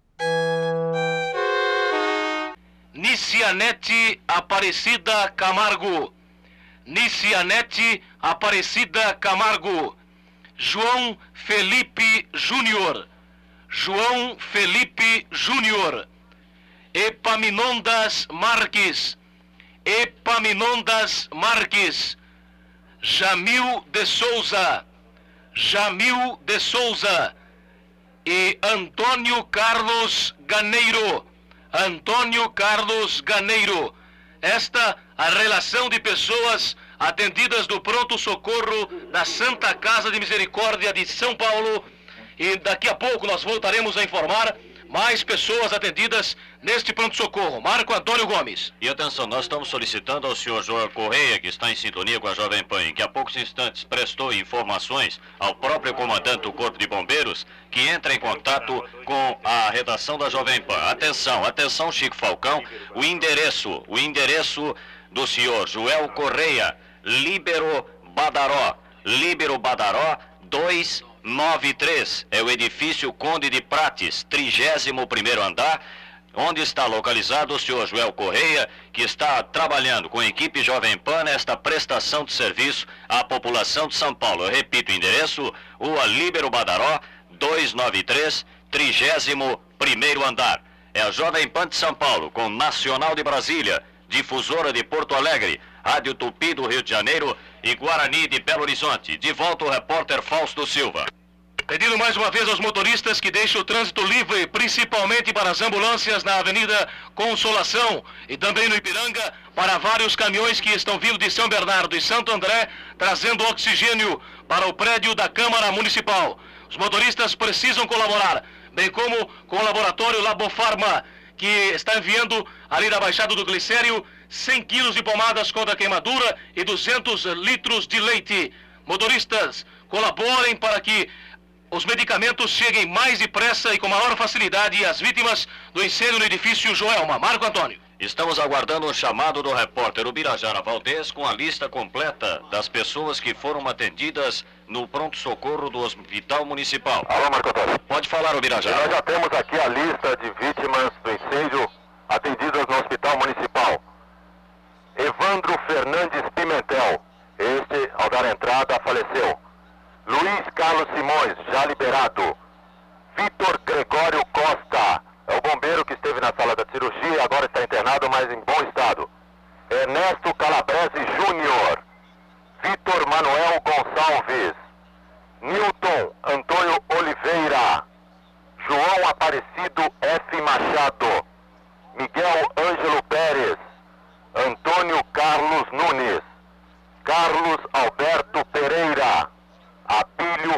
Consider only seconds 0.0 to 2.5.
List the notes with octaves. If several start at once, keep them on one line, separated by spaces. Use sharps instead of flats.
E3 B4 G#5
G5
F#4 G#4 C5
D#4 A5